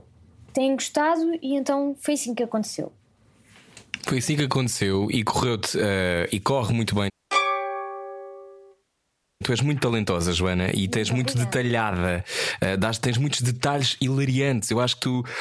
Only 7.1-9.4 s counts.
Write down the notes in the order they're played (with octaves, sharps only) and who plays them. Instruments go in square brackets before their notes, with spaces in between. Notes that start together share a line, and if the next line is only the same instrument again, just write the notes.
[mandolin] G4 C#5 C#6 D6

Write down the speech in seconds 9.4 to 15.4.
Tu és muito talentosa, Joana, e tens muito, muito detalhada. Uh, tens muitos detalhes hilariantes. Eu acho que tu.